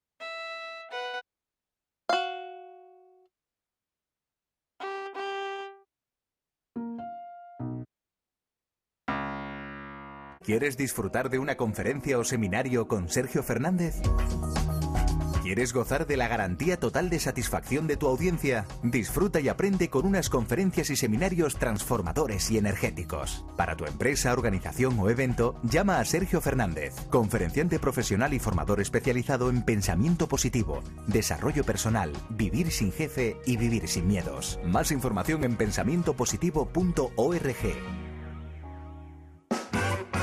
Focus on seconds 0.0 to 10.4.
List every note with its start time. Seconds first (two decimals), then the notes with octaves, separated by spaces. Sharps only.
0.20 E5
0.91 B4 F#5
2.09 F#4 F5
4.80 G4
5.15 G4
6.76 A#3
6.98 F5
7.59 B1
9.08 C#2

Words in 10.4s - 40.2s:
¿Quieres disfrutar de una conferencia o seminario con Sergio Fernández? ¿Quieres gozar de la garantía total de satisfacción de tu audiencia? Disfruta y aprende con unas conferencias y seminarios transformadores y energéticos. Para tu empresa, organización o evento, llama a Sergio Fernández, conferenciante profesional y formador especializado en pensamiento positivo, desarrollo personal, vivir sin jefe y vivir sin miedos. Más información en pensamientopositivo.org.